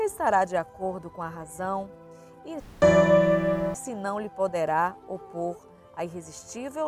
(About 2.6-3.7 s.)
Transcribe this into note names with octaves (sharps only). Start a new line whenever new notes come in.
E3 F#3 E4 D5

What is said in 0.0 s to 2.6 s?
estará de acordo com a razão e